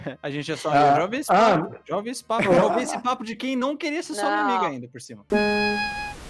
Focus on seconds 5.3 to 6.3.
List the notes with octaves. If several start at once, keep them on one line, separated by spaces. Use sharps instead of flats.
G#3 G#5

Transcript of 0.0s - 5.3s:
A gente é só amigo. Ah, já ouvi esse ah. papo. Já ouvi esse papo. Já ouvi esse papo de quem não queria ser só Não. amiga ainda por cima.